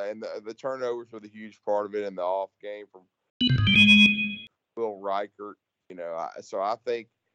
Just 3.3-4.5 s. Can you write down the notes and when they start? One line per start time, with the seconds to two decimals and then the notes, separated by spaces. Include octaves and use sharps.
3.41 B3
3.50 C3
3.58 G#2
3.67 G3
3.76 G#3